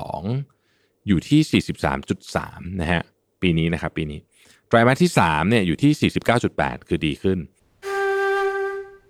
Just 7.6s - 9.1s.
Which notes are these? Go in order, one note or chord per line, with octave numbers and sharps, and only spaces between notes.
G4